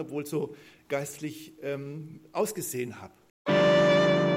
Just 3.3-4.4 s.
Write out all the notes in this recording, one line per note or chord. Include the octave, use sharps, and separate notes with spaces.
D3 F3 G3 D5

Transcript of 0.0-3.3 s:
obwohl so geistlich ähm, ausgesehen habe.